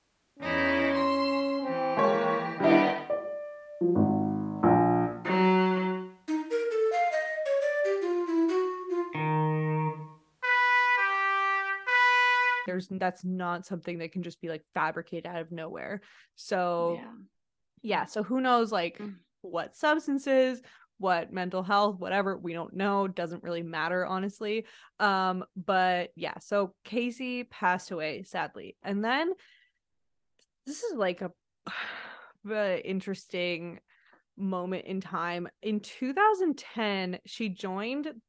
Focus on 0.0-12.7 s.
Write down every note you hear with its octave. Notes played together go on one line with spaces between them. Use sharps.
E2 C#4 D#4 E4
C6 E6
E3 C4 G4
G#3 A#3 C#5
D#3 G3 B3 D4 E4 G4
D5
F3
G#1
A#1
F#3
D#4
A#4
A4
F5
D#5
C#5
D5
G4
F4
E4
F#4
F4
D#3
B4
G4
B4